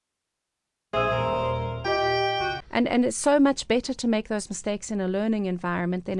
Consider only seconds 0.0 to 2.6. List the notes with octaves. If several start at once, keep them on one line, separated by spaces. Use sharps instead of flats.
A#1 G#4 C5 E5 E6
D#1 A#4
D#1 F4 G4 D#5 G5
C#3 F#4